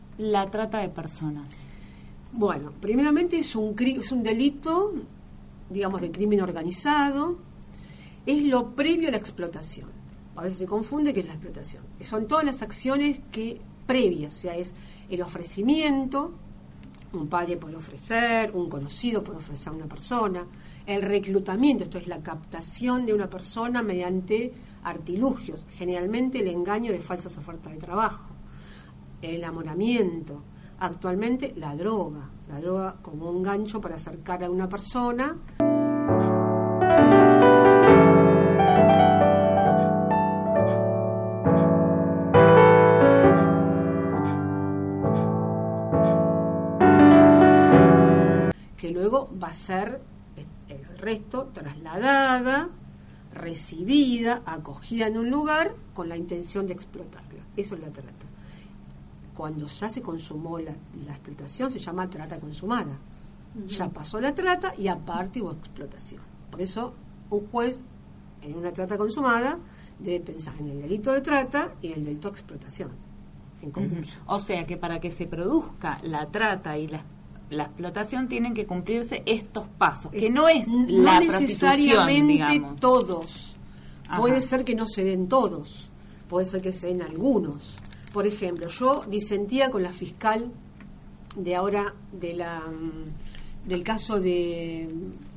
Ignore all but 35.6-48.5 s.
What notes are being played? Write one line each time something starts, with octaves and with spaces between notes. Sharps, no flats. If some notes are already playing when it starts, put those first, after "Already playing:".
Already playing: B2 A3 D4 E4
A2 F#3 A3
F#4
E4
B2 A3 D4
G4
F#4
B4
G4
G4
F#2 C#3 E3 G3 A4
G5
F#5
G2 E3 A3 E5
G5
F#5
D5
E5
G5
G2 E3 A3 F#5
A5
E5
A2 F#3 A3 D5
F#2 E3 A3
A2 E3 G3 B4
B4
A4
C#4
F#2 E3 G3 G4
G2 D3 G3
A2 E3 A3
F#2 E3 A3
G2 D3 A3 F#4
D4
E4
F#4
F#2 C#3 E3 G3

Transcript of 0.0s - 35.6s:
la trata de personas? Bueno, primeramente es un, es un delito, digamos, de crimen organizado, es lo previo a la explotación. A veces se confunde que es la explotación. Son todas las acciones que previas, o sea, es el ofrecimiento, un padre puede ofrecer, un conocido puede ofrecer a una persona, el reclutamiento, esto es la captación de una persona mediante artilugios, generalmente el engaño de falsas ofertas de trabajo, el enamoramiento, actualmente la droga, la droga como un gancho para acercar a una persona